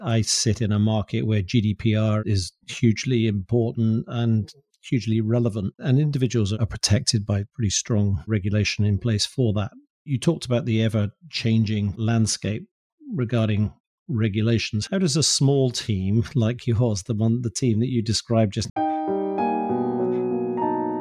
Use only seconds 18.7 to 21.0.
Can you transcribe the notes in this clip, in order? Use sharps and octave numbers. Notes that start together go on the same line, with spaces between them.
D#4 G5
G3
A#3 G#5
B2
F#3
A#3
A#5
D#4 A5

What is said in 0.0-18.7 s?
I sit in a market where GDPR is hugely important and hugely relevant, and individuals are protected by pretty strong regulation in place for that. You talked about the ever changing landscape regarding regulations. How does a small team like yours, the one the team that you described just